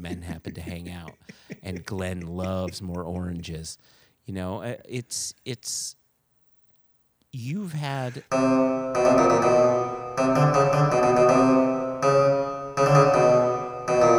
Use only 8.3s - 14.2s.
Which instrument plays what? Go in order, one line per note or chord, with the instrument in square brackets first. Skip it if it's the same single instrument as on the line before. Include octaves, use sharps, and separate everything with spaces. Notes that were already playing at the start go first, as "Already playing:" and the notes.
[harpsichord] C3
B2
C3
A#2
A#2
B2
C3
D3
C#3
D3
B2
B2
B2
C3
C#3
C#3
D3
C#3
B2
B2
A#2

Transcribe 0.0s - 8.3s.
men happen to hang out and Glenn loves more oranges. You know, uh, it's it's you've had